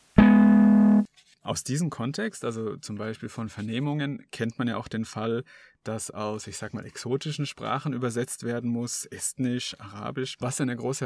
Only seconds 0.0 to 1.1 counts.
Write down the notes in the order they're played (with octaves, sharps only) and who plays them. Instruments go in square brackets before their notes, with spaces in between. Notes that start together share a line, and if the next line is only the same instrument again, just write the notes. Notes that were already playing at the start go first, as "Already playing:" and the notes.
[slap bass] G#3 A#3 B3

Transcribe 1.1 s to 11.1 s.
Aus diesem Kontext, also zum Beispiel von Vernehmungen, kennt man ja auch den Fall, dass aus, ich sag mal, exotischen Sprachen übersetzt werden muss, Estnisch, Arabisch, was eine große